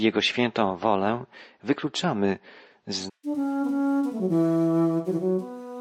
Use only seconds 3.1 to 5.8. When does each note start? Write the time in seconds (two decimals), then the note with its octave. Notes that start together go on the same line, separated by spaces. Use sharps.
3.24 D4
3.36 C#4
3.65 B3
3.70 C#4
4.04 B3
4.12 A3
4.21 F#3
4.29 E3
5.06 F#3
5.12 E3
5.20 F#3
5.40 B3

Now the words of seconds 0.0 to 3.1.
Jego świętą wolę wykluczamy z